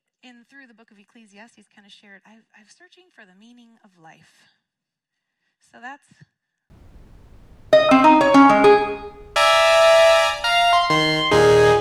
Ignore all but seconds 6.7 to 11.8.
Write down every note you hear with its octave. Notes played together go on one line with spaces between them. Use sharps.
D#5
C4
D#4
C#5
C#4
G#3
G#4
D5 E5 G#5 A#5
F5 A#5
C6
D#3 C6
D#2 A#2 D#4 G#4